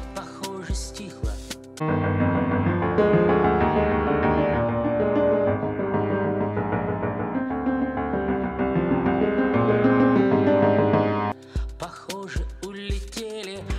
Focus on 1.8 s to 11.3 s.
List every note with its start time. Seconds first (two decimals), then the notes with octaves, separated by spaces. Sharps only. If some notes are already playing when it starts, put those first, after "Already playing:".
Already playing: D#3
1.88 G1
2.04 G1
2.20 F2
2.35 G1
2.51 G1
2.66 F3
2.82 D2
2.98 G#3
3.13 F3
3.29 D2
3.44 D2
3.60 D#2
3.76 G#3
3.91 D#2
4.07 D3
4.23 D#2
4.37 D4
4.54 A#2
4.69 A#2
4.84 D4
5.00 G#3
5.15 D4
5.32 G#3
5.47 G#1
5.63 G#2
5.79 G3
5.94 G#2
6.10 G3
6.25 G#2
6.41 G#2
6.57 A#1
6.72 A#1
6.88 A#1
7.03 A#1
7.19 A#1
7.35 C4
7.50 D2
7.66 C4
7.82 C4
7.97 D2
8.13 G3
8.28 C2
8.44 C2
8.59 C2
8.75 F3
8.91 C3
9.06 C2
9.21 G#3
9.38 C4
9.54 A#2
9.68 G#3
9.84 C4
10.00 C4
10.16 G3
10.31 G#2
10.47 D4
10.62 G#2
10.79 G#2
10.93 G#2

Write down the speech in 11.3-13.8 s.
Похоже, улетели,